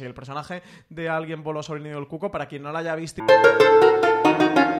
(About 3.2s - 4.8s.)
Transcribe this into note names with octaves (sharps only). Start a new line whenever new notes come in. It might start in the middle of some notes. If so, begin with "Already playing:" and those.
Already playing: A2
A4 C5
A#4 C#5
A4 C5
F#4 A#4
F4 A4
F2 D#3 D#4 F#4
D#4 F#4
C#4 F4